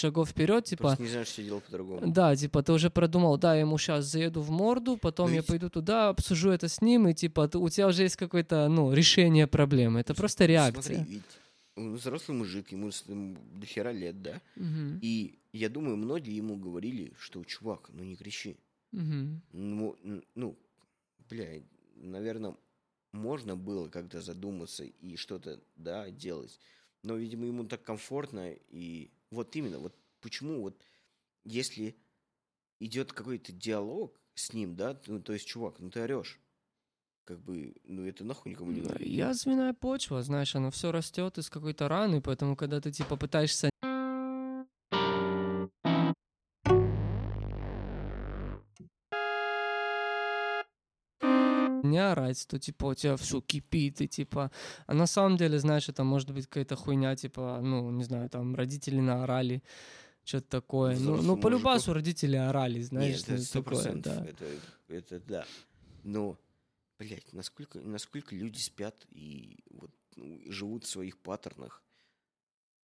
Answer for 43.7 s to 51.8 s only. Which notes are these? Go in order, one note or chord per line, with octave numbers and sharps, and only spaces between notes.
C4
F#2 D4 G4 A#4 A#5 B5
E3 F3 C4 C#4 D#4 E4
G1 G#2 E3 D4 F#4
G#4 F5
C4 D4 D#4